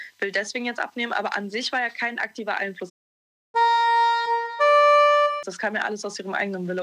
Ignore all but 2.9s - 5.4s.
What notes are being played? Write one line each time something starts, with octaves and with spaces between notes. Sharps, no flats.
A#4
D5